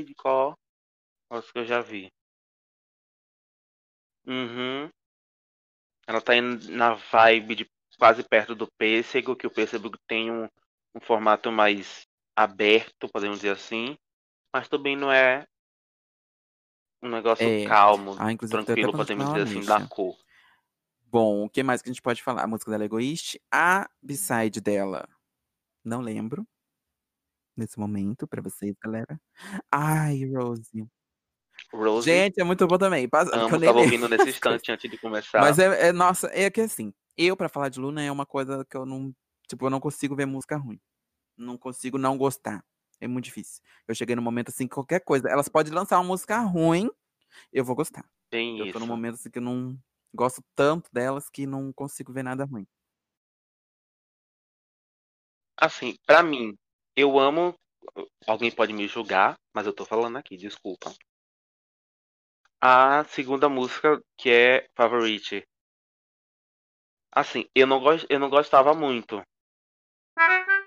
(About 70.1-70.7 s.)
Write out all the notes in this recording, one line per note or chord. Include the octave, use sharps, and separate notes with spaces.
E4
F#4
G4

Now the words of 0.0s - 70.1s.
de qual. Acho que eu já vi. Uhum. Ela tá indo na vibe de quase perto do pêssego, que o pêssego tem um, um formato mais aberto, podemos dizer assim. Mas também não é um negócio É. calmo, Ah, tranquilo, podemos dizer assim, da cor. Bom, o que mais que a gente pode falar? A música dela é egoísta. A B-side dela, não lembro. Nesse momento, pra vocês, galera. Ai, Rose. Rose, Gente, é muito bom também. Passa- amo, tava ouvindo nesse instante antes de começar. Mas é, é- nossa, é que assim, eu pra falar de Luna é uma coisa que eu não, tipo, eu não consigo ver música ruim. Não consigo não gostar. É muito difícil. Eu cheguei no momento assim, que qualquer coisa, elas podem lançar uma música ruim, eu vou gostar. Tem Eu isso. tô num momento assim que eu não gosto tanto delas que não consigo ver nada ruim. Assim, pra mim, eu amo. Alguém pode me julgar, mas eu tô falando aqui, desculpa. A segunda música, que é Favorite. Assim, eu não, gos- eu não gostava muito.